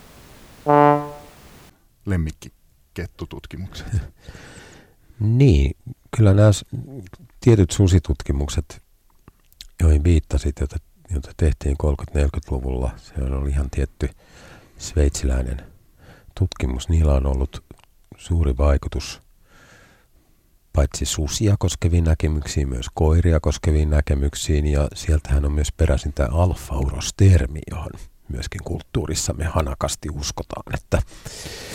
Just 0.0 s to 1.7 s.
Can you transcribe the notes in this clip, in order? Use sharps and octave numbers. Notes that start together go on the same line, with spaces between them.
D3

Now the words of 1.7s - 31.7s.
lemmikkikettututkimukset? Niin, kyllä nämä tietyt susitutkimukset, joihin viittasit, joita, joita tehtiin 30-40-luvulla, se oli ihan tietty sveitsiläinen tutkimus. Niillä on ollut suuri vaikutus paitsi susia koskeviin näkemyksiin, myös koiria koskeviin näkemyksiin, ja sieltähän on myös peräisin tämä alfaurostermi, johon myöskin kulttuurissamme hanakasti uskotaan, että